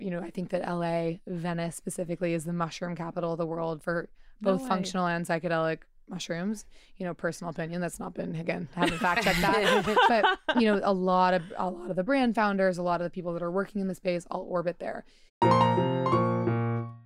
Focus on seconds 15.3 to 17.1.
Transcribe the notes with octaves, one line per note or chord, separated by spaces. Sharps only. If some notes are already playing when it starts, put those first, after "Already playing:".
A#2 F3 A#5
C6
A#5
C3 F3
C6
A#2 F3 C#6
A#2